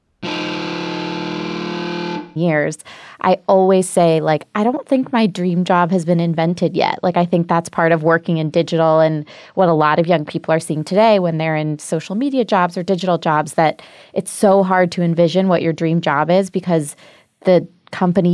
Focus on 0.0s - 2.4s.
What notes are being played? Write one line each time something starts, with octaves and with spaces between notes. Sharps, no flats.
F3 D#4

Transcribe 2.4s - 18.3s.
years? I always say, like, I don't think my dream job has been invented yet. Like, I think that's part of working in digital and what a lot of young people are seeing today when they're in social media jobs or digital jobs that it's so hard to envision what your dream job is because the company